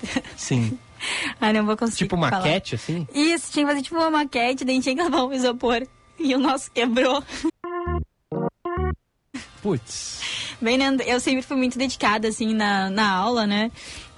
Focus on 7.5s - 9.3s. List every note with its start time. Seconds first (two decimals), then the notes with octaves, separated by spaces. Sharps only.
7.64 F4
7.86 D#2
8.32 D#3 F#3 A#3
8.65 F4
8.77 D#2 F#4